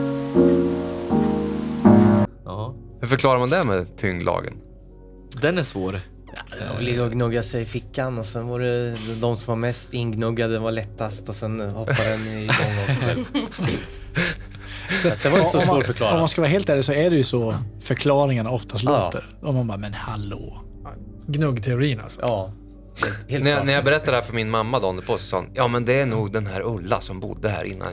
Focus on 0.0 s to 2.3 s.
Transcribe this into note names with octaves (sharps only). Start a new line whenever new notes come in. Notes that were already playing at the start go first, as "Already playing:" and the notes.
Already playing: C#3 A#3 C#4
F2 F3 A#3 C#4
D#2 D#3 G#3
A#1 G#2 F3 G#3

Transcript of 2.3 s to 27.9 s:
Ja. Hur förklarar man det med tyngdlagen? Den är svår. De ligger och gnuggar sig i fickan och sen var det de som var mest ingnuggade var lättast och sen hoppade den igång av sig själv. Så det var inte så Om man- svårt att Om förklara. man ska vara helt ärlig så är det ju så förklaringarna oftast Ja. låter. Om man bara, men hallå. Gnuggteorin alltså. Ja. Helt När jag, när jag berättade det här för min mamma dagen därpå så sa hon, ja men det är nog den här Ulla som bodde här innan.